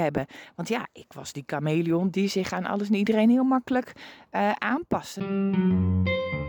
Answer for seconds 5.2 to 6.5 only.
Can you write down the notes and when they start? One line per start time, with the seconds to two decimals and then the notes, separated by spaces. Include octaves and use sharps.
5.21 G3
5.53 F#3
5.70 F#2
6.07 C5
6.32 D2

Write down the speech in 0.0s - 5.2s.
hebben. Want ja, ik was die chameleon die zich aan alles en iedereen heel makkelijk aanpaste.